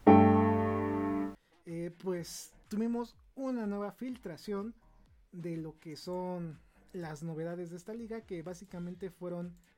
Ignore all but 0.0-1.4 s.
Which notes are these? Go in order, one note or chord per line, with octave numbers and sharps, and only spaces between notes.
G2 A3 G5